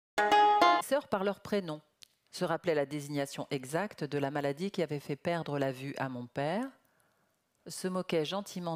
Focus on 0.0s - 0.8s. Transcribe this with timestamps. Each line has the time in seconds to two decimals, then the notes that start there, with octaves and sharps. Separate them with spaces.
0.18 G#3
0.32 G#4
0.62 F4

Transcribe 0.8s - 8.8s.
sœurs par leur prénom se rappelait la désignation exacte de la maladie qui avait fait perdre la vue à mon père, se moquait gentiment